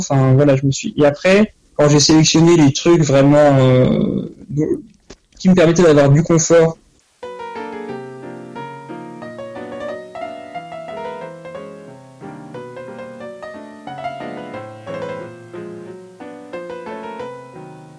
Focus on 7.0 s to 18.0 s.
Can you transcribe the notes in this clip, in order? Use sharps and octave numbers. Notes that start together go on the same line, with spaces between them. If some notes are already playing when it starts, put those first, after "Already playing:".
F#3 B4
A#4
A#3 D4 A4
G#4
C3 G4
F3 A#3 D4
C#3 A#4
F3 A#3 D#4
A#2 D#5
C#5
F#3 B3 D4 D5
C#5
D5
F#3 D#5
E5
B3 D4 F5
E3 F5
E5
G#3 B3 E5
A#4
B4
E3 C5
C5
G#3 C#4 C#5
C3
D#3 G3 A#3 D4
B2 B4
C5
G3 A#3
C5
F#3 D5
D#5
A3 D4
C#3 F#5
E5
F5
F3 G#3 B3 D4 D#5
B4
A2 C5
E3 G#3 C4 C#5
C5
B4
C5
A#2
F3 G#3
F#3
B3 D4
F3 C5
B4
A3 C#4 A4
A#4
C3 B4
D#3 F#3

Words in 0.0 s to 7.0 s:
Enfin, voilà, je me suis. Et après, quand j'ai sélectionné les trucs vraiment euh, qui me permettaient d'avoir du confort